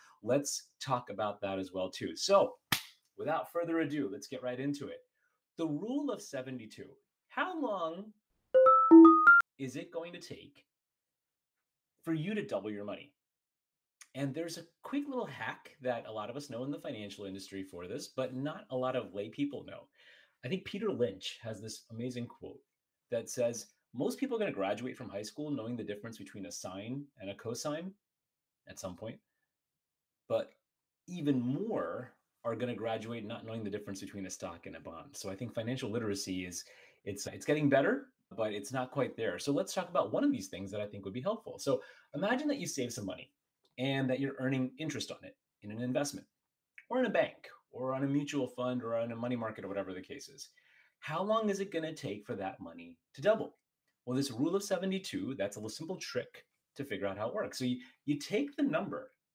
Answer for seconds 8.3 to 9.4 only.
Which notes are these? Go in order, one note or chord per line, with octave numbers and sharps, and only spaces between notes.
C5
E6
E4
D#6
F6